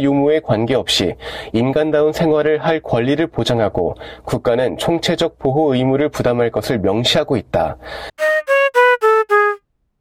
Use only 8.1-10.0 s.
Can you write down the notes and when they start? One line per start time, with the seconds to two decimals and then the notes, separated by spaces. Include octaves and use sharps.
8.20 D#5
8.48 C#5
8.75 B4
9.02 A4
9.30 G#4